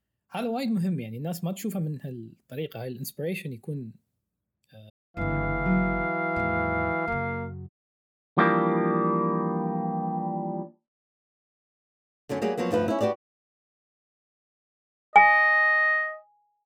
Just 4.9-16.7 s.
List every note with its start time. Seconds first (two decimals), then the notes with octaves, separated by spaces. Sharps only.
5.17 F#1 G2 D3 E3 F5
5.65 F#3
6.36 D#2 G#2
7.08 F#2 C#3 A#3
8.38 E3 F3 G3 A#3 D4
12.29 F#2 D3 F#3 C#4
12.42 F#3 G3 A#3 G4 G#4
12.58 F3 F#3 A#3 B3
12.71 D2 G2 F3 B4
12.88 C#4 E4
13.01 F#4 G4 B4 D5
15.16 D#5 G#5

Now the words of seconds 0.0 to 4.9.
هذا وايد مهم يعني الناس ما تشوفها من هالطريقة هاي ال inspiration يكون